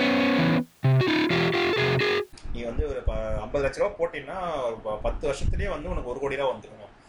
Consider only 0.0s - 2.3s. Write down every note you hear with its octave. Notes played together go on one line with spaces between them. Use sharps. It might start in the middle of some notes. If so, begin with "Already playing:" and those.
Already playing: B3 C#4
E3
C3
F#4
D#4 F4
E3 F4 G4
F4 G4
A4
C3 F#4 G#4
F#4 G#4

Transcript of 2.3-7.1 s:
நீ வந்து ஒரு ஐம்பது லட்ச ரூபா போட்டிங்கன்னா ஒரு பத்து வருஷத்துலேயே வந்து உனக்கு ஒரு கோடி ரூபா வந்துடும்